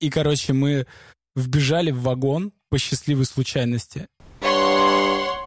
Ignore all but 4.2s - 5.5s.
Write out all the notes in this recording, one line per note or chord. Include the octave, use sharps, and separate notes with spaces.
G2 C#5 F#5 C6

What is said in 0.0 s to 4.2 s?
И, короче, мы вбежали в вагон по счастливой случайности.